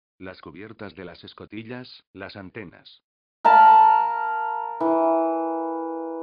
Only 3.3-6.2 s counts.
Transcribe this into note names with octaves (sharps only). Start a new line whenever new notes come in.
A#4 F5 A5 B5
E3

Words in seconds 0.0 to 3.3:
Las cubiertas de las escotillas, las antenas.